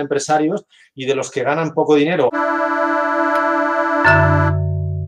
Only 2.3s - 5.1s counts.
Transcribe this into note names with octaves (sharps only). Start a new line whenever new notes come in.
D4 E4
E6
F#2 D3 E5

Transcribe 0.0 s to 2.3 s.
empresarios y de los que ganan poco dinero